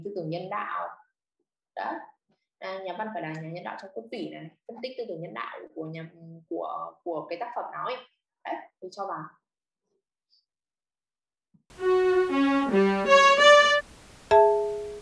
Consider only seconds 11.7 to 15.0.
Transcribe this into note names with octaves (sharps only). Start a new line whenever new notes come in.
F#4
C#4
G3
C#5
D5
G#4 E5 A5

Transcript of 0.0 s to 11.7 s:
Tư tưởng nhân đạo. Đó à, nhà văn phải là nhà nhân đạo trong cốt tủy này phân tích tư tưởng nhân đạo của nhà của của cái tác phẩm nói đấy thì cho vào.